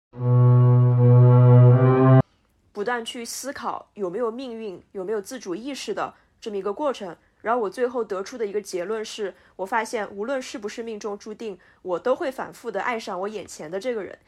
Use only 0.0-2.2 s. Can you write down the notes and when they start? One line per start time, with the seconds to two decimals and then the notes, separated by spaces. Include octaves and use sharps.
0.17 B2
0.96 B2
1.76 C3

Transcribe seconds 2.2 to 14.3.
不断去思考有没有命运、有没有自主意识的这么一个过程。然后我最后得出的一个结论是，我发现无论是不是命中注定，我都会反复的爱上我眼前的这个人。